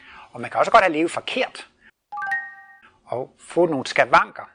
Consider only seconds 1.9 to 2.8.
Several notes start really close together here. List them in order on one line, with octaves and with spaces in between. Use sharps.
G#5 D6 G6 G5 A#6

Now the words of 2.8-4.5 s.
og få nogle skavanker.